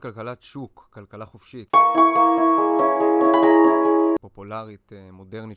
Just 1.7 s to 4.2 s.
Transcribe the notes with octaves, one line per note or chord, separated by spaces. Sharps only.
A#3 C#6
E4 C#6
A#3
E4
G#3
C#4 E4
G#3
C#4 E4
B5
G#3 A#5
C#4 E4
G#3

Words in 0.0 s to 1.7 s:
כלכלת שוק, כלכלה חופשית,